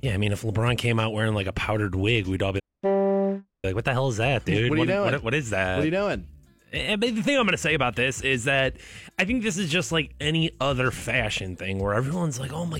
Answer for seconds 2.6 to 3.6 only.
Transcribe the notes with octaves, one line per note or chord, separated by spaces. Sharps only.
G3